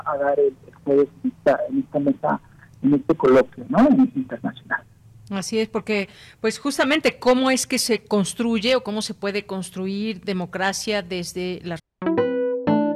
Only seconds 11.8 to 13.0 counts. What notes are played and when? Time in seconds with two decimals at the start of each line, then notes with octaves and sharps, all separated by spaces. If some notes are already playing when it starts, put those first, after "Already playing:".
12.02 F#3 E4
12.18 C4 B4
12.67 E3 A3 D4